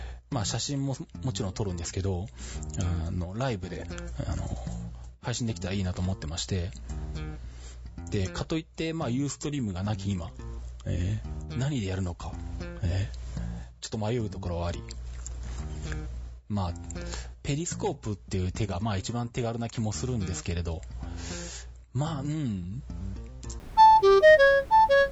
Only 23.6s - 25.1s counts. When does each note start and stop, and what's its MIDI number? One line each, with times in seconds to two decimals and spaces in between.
23.77 23.97 81
24.02 24.18 67
24.22 24.37 75
24.38 24.58 73
24.71 24.84 81
24.89 25.03 73